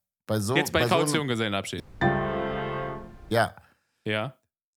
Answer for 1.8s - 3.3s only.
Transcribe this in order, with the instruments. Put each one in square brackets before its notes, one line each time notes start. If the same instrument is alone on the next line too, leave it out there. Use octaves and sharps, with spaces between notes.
[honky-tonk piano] C#2 G3 [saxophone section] F3 A3 [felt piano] F4 G5 A6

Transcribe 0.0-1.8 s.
bei so. Jetzt bei, so einem- Kautionsgesellenabschied.